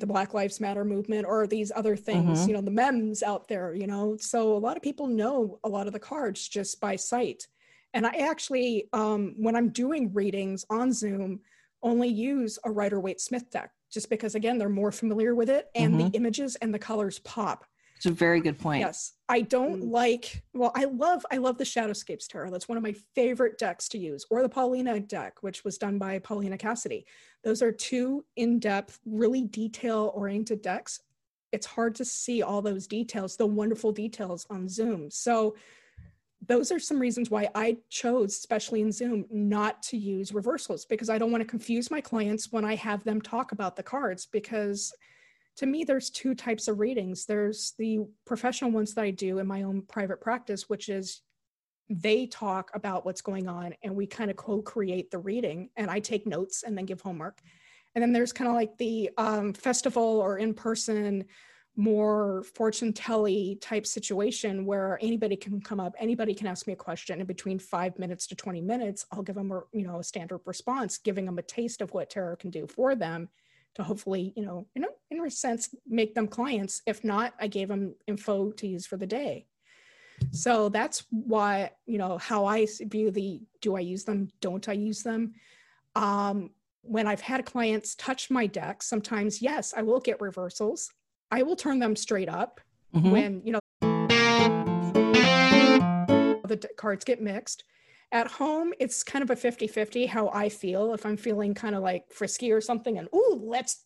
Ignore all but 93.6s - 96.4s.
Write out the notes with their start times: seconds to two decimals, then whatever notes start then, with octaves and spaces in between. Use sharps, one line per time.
93.82 E3 A3
94.09 C3 A#3
94.38 E3 A3
94.66 F3
94.95 A3 C#4 E4 A4
95.14 B3
95.22 F3 C4
95.51 A3 C#4 E4 A4
95.80 F3
96.08 A3 C#4 E4 A4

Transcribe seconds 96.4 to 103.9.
the cards get mixed. At home, it's kind of a 50 50 how I feel. If I'm feeling kind of like frisky or something, and, ooh, let's,